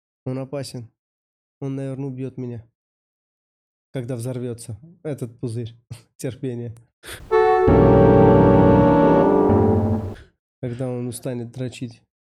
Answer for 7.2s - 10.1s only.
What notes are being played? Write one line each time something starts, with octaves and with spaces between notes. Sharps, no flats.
F#4 A4
B1 G2 E3 A#3 C#4 D4 G4 A4
F2 D3 G3
G2 A3 A#3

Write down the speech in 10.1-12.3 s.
когда он устанет дрочить.